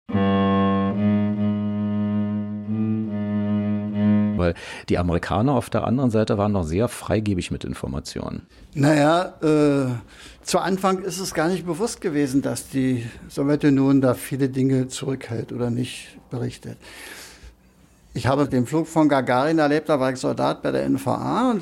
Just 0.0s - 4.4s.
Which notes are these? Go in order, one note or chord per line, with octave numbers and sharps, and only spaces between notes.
G2
G#2
G#2
A2
G#2
G#2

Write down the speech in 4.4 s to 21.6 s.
Weil die Amerikaner auf der anderen Seite waren noch sehr freigebig mit Informationen. Naja, äh, zu Anfang ist es gar nicht bewusst gewesen, dass die Sowjetunion da viele Dinge zurückhält oder nicht berichtet. Ich habe den Flug von Gagarin erlebt, da war ich Soldat bei der NVA und